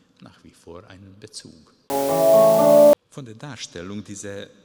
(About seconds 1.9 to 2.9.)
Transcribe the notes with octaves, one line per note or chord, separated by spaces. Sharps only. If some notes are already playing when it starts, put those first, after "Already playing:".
Already playing: C#3
E3
A3
D4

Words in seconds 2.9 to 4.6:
Von der Darstellung dieser